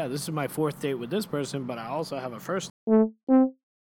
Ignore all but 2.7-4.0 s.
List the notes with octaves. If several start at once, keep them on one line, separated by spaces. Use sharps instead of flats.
A3
C4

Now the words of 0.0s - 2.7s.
"Yeah, this is my fourth date with this person, but I also have a first